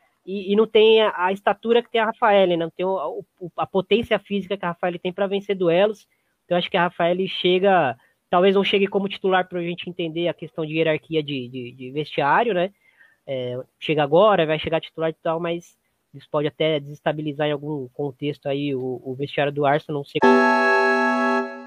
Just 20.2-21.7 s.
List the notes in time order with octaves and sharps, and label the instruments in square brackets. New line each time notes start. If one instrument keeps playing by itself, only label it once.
[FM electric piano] B3 G4 A5 [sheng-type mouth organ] C#5 E5 G#5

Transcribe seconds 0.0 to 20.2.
E, e, não tem a, a, estatura que tem a Rafael, né? não tem o, o, a potência física que a Rafael tem para vencer duelos. Então acho que a Rafael chega, talvez não chegue como titular para a gente entender a questão de hierarquia de, de, de vestiário, né? É, chega agora, vai chegar titular e tal, mas isso pode até desestabilizar em algum contexto aí o, o vestiário do Arsenal, não sei